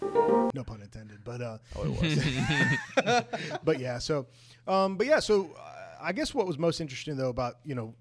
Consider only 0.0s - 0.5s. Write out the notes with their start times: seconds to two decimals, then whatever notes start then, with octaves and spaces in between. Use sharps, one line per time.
0.02 G4
0.15 A#4
0.28 A#3 G4 C5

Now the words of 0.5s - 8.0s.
no pun intended, but uh, Oh, it was. but yeah, so, um, but yeah, so uh, I guess what was most interesting though about you know